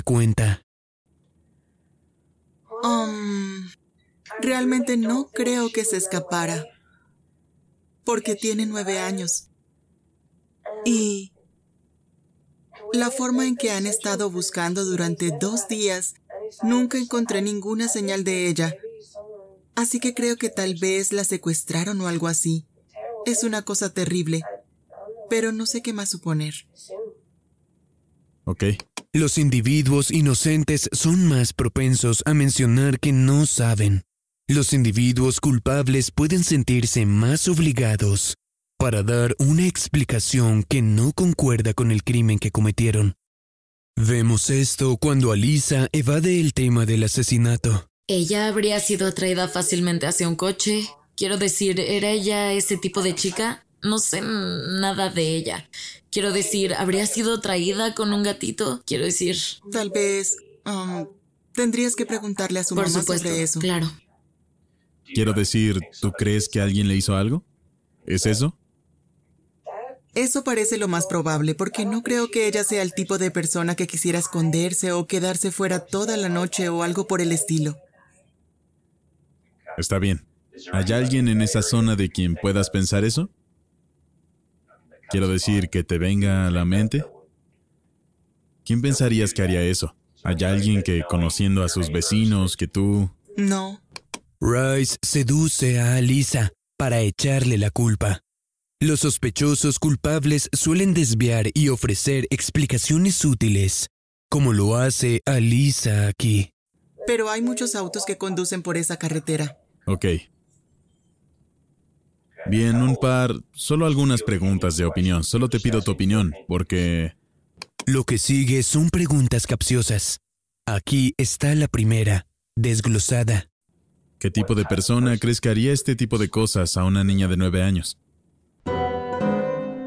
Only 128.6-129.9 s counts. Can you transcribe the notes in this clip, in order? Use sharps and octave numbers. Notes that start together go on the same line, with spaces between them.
E2 B2 G3 B3 C4 B4
B4
D#3 G#3 B3 C4 D4 C5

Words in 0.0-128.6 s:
cuenta. Um, realmente no creo que se escapara. Porque tiene nueve años. Y la forma en que han estado buscando durante dos días, nunca encontré ninguna señal de ella. Así que creo que tal vez la secuestraron o algo así. Es una cosa terrible. pero no sé qué más suponer. Ok. Los individuos inocentes son más propensos a mencionar que no saben. Los individuos culpables pueden sentirse más obligados para dar una explicación que no concuerda con el crimen que cometieron. Vemos esto cuando Alisa evade el tema del asesinato. Ella habría sido atraída fácilmente hacia un coche. Quiero decir, ¿era ella ese tipo de chica? No sé nada de ella. Quiero decir, ¿habría sido traída con un gatito? Quiero decir. Tal vez. um, tendrías que preguntarle a su Por mamá supuesto, sobre eso. claro. Quiero decir, ¿tú crees que alguien le hizo algo? ¿Es eso? Eso parece lo más probable, porque no creo que ella sea el tipo de persona que quisiera esconderse o quedarse fuera toda la noche o algo por el estilo. Está bien. ¿Hay alguien en esa zona de quien puedas pensar eso? Quiero decir, que te venga a la mente. ¿Quién pensarías que haría eso? ¿Hay alguien que, conociendo a sus vecinos, que tú... No. Rice seduce a Alisa para echarle la culpa. Los sospechosos culpables suelen desviar y ofrecer explicaciones útiles, como lo hace Alisa aquí. Pero hay muchos autos que conducen por esa carretera. Ok. Bien, un par... Solo algunas preguntas de opinión. Solo te pido tu opinión, porque... Lo que sigue son preguntas capciosas. Aquí está la primera, desglosada. ¿Qué tipo de persona crees que haría este tipo de cosas a una niña de nueve años?